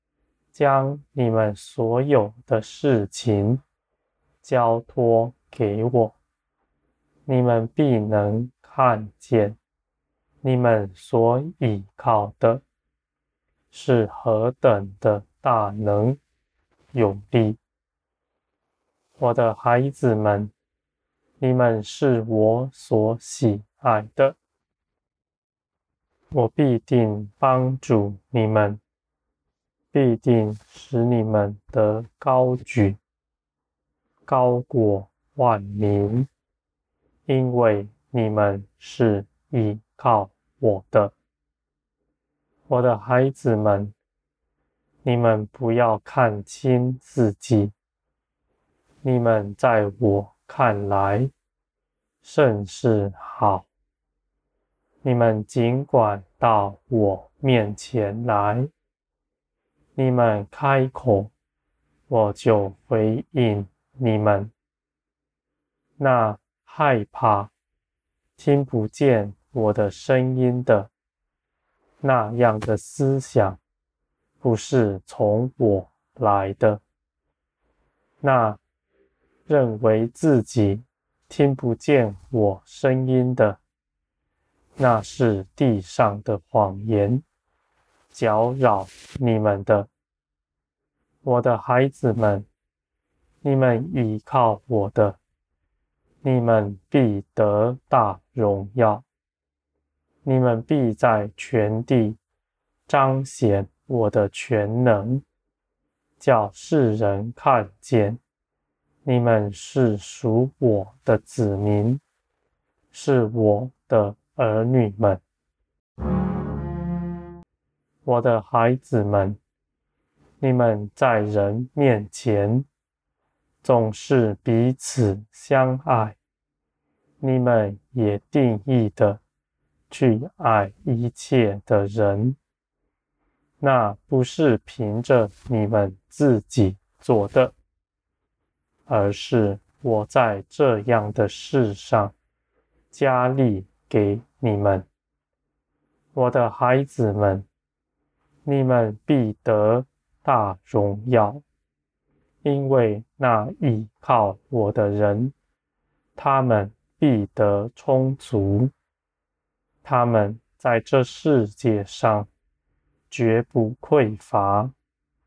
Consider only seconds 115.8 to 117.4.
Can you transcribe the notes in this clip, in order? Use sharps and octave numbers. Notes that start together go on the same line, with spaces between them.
D2 G#2 F#3 G#3
F3